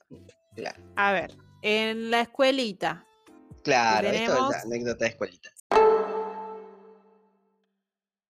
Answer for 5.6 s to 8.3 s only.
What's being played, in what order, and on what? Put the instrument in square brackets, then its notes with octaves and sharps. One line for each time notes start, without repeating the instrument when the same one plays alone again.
[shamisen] G3 G#3 A4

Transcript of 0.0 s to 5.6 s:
contexto. Claro, A ver, en la escuelita. claro esto tenemos- es la anécdota de escuelita.